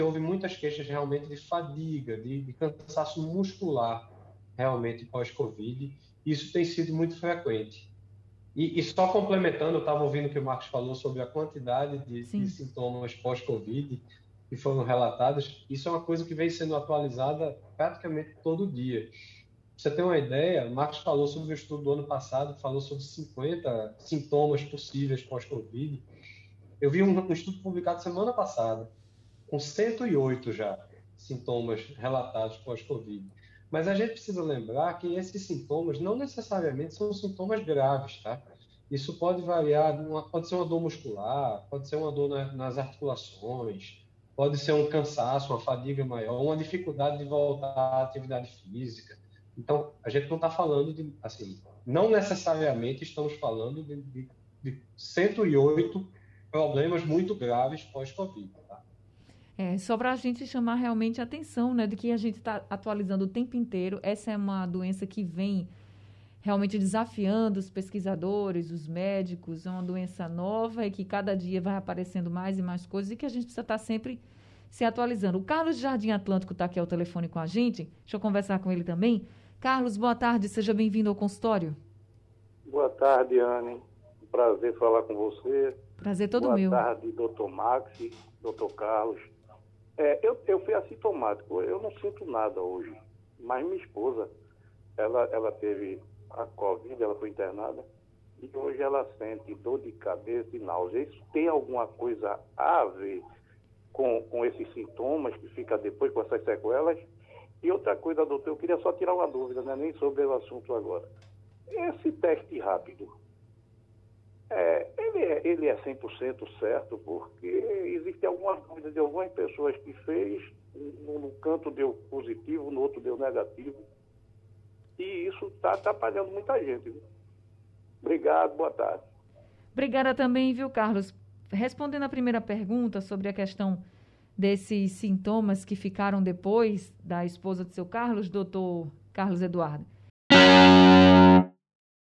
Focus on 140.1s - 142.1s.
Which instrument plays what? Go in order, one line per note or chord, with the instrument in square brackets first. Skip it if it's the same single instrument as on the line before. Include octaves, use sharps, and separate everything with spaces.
[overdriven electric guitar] F#3 C#4